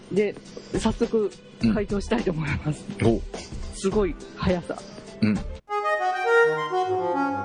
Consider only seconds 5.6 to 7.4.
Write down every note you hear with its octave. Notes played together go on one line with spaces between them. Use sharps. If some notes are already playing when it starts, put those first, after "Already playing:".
G#4
D#5
F#4
G5
A#4
D#3
C6
F#4
G#2
F3
C#4
G2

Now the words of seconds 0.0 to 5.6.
で、早速うん回答したいと思います。お、すごい速さ。うん。